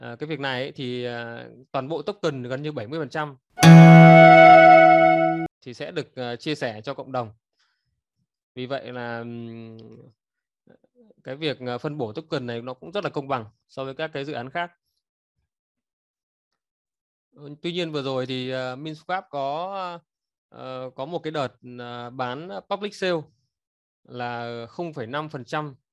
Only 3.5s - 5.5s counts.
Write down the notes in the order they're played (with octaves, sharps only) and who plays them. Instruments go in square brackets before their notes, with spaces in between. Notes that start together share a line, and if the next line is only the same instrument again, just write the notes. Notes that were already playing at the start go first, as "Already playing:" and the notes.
[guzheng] E3 [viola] E5 F#5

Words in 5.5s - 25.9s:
thì sẽ được chia sẻ cho cộng đồng. Vì vậy là cái việc ờ, phân bổ token này nó cũng rất là công bằng so với các cái dự án khác. Ừ, tuy nhiên vừa rồi thì uh, MinSwap có uh, có một cái đợt uh, bán public sale là 0,5%